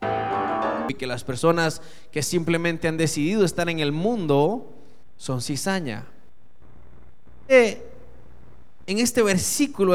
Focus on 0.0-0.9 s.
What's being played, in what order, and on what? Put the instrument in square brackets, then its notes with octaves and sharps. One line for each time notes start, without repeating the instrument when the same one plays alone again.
[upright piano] D#1 A1 E2 [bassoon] A3 [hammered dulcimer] F#5 B5 [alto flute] G5
[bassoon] G2 [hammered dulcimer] G#3 A3 D4
[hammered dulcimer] B2 A3 B4 [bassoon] E4
[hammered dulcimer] A#3 G#4 [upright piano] D#4 C#5 A5
[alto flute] A#3 [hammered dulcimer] C4 A4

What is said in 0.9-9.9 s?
y que las personas que simplemente han decidido estar en el mundo son cizaña. Eh, en este versículo,